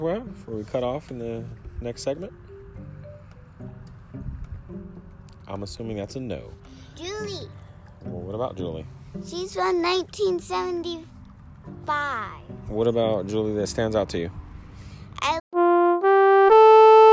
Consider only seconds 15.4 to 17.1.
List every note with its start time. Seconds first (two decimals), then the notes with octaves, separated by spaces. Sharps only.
15.55 F4
16.03 G4
16.50 A4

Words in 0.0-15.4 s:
about before we cut off in the next segment? I'm assuming that's a no. Julie, Well, what about Julie? she's from 1975. What about Julie that stands out to you? I